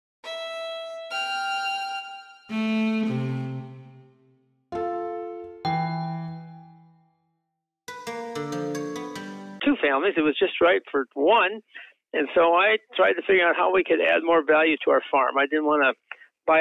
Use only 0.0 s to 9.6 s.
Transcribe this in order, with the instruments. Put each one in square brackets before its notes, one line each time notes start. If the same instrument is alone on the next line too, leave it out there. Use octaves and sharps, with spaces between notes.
[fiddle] E5
G5 F6
[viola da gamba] A3
C3
[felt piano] F4 A4
[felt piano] E3 [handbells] G5
[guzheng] B4
A#3
D3
F3
C#5
B3
G3